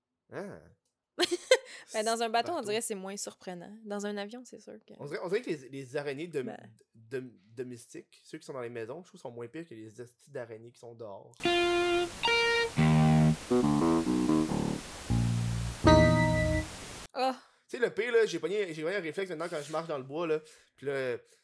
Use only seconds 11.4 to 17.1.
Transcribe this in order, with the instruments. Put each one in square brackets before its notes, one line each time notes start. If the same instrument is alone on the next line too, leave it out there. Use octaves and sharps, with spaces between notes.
[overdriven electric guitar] F4
A#4 A#5
D#2
[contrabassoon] B2
D2
E2
B1
D#2
D1
[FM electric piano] A#1
A#1 E2 D#4 B6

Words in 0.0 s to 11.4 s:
Hein? Ben, dans un bateau, on dirait que c'est moins surprenant. Dans un avion, c'est sûr que. On dirait, on dirait que les, les araignées de, Ben. de- domestiques, ceux qui sont dans les maisons, je trouve sont moins pires que les hosties d'araignées qui sont dehors.